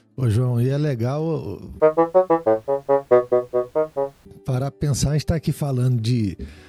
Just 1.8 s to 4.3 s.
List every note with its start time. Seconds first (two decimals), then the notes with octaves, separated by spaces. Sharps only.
1.82 D#3
1.97 E3
2.14 F#3
2.30 E3
2.46 A2
2.68 C#3
2.89 C#3
3.11 B2
3.32 B2
3.54 B2
3.75 D#3
3.97 C#3